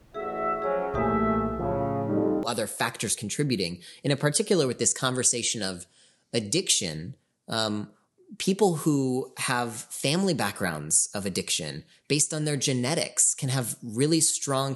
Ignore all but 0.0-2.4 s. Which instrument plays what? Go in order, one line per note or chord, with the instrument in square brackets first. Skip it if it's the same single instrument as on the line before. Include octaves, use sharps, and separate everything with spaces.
[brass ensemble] A1 F#4 E5 [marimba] G#4
[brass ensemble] F3 F#3 C#4 [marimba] G#4 C#5
[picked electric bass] B1 A#2 E3 [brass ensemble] A3 E5 [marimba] G4 G#5 D#6
[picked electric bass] A2 F3 [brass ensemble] C#3
[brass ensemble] F2 [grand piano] G3 D#4